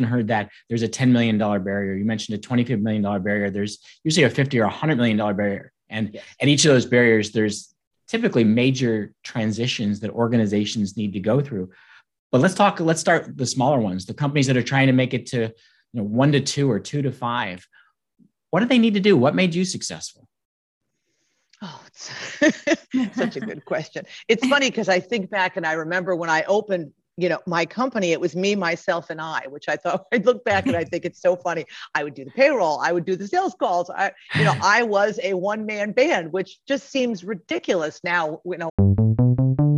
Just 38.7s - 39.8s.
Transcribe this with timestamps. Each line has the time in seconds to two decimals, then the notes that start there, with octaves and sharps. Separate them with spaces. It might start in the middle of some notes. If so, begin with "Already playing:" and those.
38.79 G2
38.98 A2
39.19 B2
39.38 C3
39.59 D3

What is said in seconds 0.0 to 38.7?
heard that there's a $10 million barrier. You mentioned a $25 million barrier. There's usually a 50 or $100 million barrier. And yes. at each of those barriers there's typically major transitions that organizations need to go through but let's talk, let's start the smaller ones, the companies that are trying to make it to you know, one to two or two to five. What do they need to do? What made you successful? Oh, such a good question. It's funny because I think back and I remember when I opened you know, my company, it was me, myself, and I, which I thought I look back and I think it's so funny. I would do the payroll, I would do the sales calls. I, you know, I was a one-man band, which just seems ridiculous now, you know,